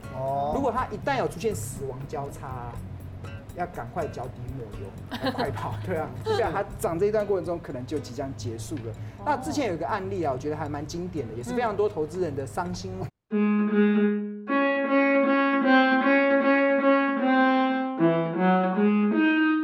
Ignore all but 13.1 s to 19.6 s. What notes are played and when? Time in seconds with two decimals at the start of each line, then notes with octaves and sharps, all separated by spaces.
13.32 G#3
13.71 G#3
14.48 C#4
14.87 C#4
15.26 C#4
15.65 C4
16.04 C#4
16.43 C#4
16.81 C#4
17.20 C4
17.99 E3
18.37 F#3
18.76 G#3
19.15 D#4